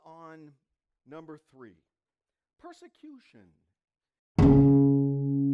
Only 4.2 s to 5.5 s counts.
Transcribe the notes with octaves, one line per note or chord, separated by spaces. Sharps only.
C#3 C#4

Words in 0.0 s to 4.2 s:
on number three persecution.